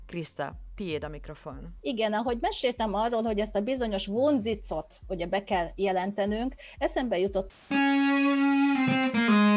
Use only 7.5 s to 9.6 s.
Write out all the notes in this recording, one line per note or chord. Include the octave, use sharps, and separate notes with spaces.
C#4
C4
C4
A#3
G#3